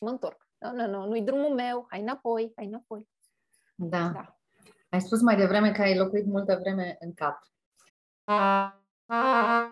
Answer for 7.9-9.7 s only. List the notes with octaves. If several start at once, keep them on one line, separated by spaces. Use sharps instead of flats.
G#3
G3
A#3
C4
A#3
G#3
A#3